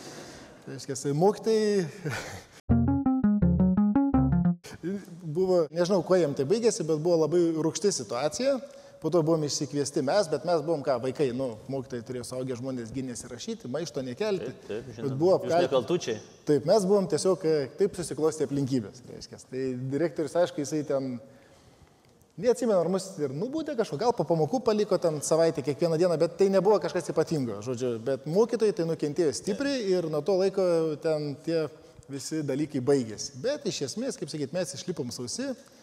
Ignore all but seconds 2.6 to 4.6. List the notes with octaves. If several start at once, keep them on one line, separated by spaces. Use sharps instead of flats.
F2 C3 A#3
C#4
C4
G#3
D#2 C#3 F3
F#3
G#3
C#4
C#2 C#3 C4
F3
F3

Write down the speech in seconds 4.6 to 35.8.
buvo, nežinau, kuo jiem tai baigėsi, bet buvo labai rūkšti situacija. Po to buvom išsikviesti mes, bet mes buvom ką, vaikai, nu, mokytojai turėjo saugę žmonės gynėsi rašyti, maišto nekelti. Taip, žinoma. buvo apkaltinti. Taip, mes buvom tiesiog e, taip susiklosti aplinkybės. Reiškia. Tai direktorius, aišku, jisai ten, neatsimenu, ar mus ir nubūdė kažko, gal po pamokų paliko ten savaitę kiekvieną dieną, bet tai nebuvo kažkas ypatingo, žodžiu, bet mokytojai tai nukentėjo stipriai ir nuo to laiko ten tie visi dalykai baigėsi. Bet iš esmės, kaip sakyt, mes išlipom sausi,